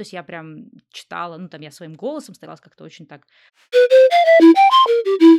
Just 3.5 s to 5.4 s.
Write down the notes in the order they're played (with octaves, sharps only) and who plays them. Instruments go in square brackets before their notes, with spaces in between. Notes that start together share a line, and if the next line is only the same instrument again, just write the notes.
[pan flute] B4
C5
F5
E5
E4
G5
C6
A#4
G4
E4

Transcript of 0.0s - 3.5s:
То есть я прям читала, ну, там я своим голосом старалась как-то очень так,